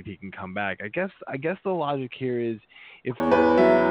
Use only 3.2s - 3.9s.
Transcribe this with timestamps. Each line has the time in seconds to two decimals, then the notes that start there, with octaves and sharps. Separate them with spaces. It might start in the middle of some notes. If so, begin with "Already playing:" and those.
Already playing: E2 C#5
3.31 E2 B4
3.57 F#3 E5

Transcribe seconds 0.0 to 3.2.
if he can come back. I guess I guess the logic here is if